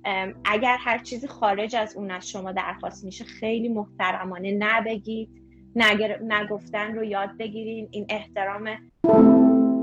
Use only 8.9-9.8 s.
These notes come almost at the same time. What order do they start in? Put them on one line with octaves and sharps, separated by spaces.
E4 A4 A3 C4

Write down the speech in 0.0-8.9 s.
اگر هر چیزی خارج از اون از شما درخواست میشه خیلی محترمانه نبگید. نگفتن رو یاد بگیرین. این احترام